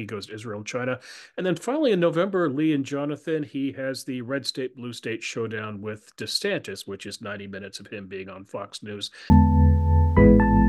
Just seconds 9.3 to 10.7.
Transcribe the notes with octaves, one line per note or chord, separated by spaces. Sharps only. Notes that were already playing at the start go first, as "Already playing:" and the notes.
Already playing: E2 D3 G#3 B3 A5
A1 G#2 E3 G#3 B3 B5
A5